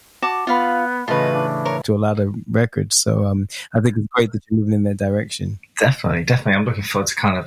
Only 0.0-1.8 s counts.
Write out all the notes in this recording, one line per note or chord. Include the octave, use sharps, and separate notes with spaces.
F#4 A5 D6
B3 F4 F5 F#5 B5
A2 C#3 E3 F4 B4 D#5
D4
A#4 C#5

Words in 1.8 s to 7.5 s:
to a lot of records so um i think it's great that you're moving in that direction. Definitely definitely. I'm looking forward to kind of